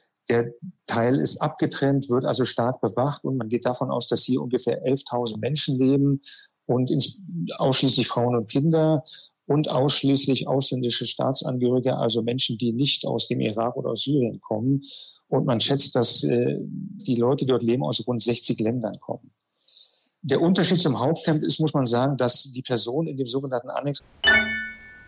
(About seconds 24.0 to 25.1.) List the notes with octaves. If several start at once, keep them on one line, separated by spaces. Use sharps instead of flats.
F#6 A6 C#7 F#7